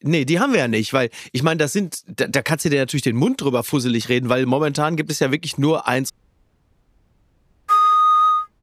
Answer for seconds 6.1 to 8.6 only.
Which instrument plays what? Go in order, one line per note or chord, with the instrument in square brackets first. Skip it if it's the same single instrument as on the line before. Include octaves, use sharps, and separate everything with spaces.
[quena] D#6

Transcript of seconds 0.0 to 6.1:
Nee, die haben wir ja nicht, weil ich meine, das sind, da, da kannst du dir natürlich den Mund drüber fusselig reden, weil momentan gibt es ja wirklich nur eins